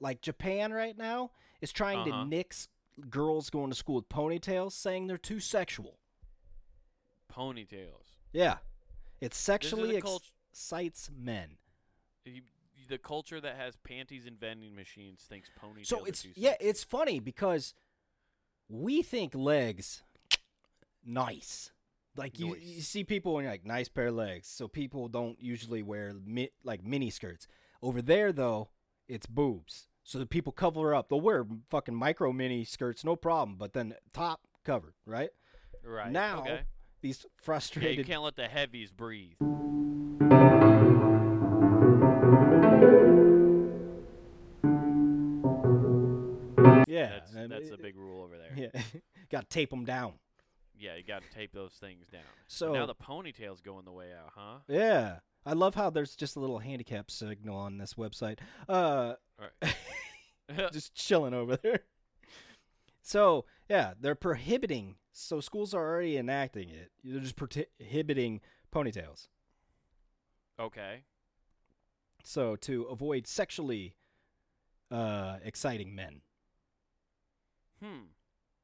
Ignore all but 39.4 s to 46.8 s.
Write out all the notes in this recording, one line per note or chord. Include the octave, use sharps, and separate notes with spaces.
D3
D3
C3
C3
A2
A2
B2
A2
G2
A2
G2
A2
B2
C3
B2
C3
D3
E3
A3
C4
B3
B3
F3
D3
C3
B2
B2
B2
C3